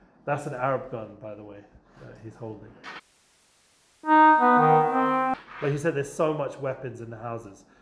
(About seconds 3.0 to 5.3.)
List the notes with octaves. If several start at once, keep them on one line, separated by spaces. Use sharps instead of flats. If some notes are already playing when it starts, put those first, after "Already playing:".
D#4
B3
D#3
C4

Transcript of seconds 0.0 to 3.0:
That's an Arab gun, by the way, that he's holding.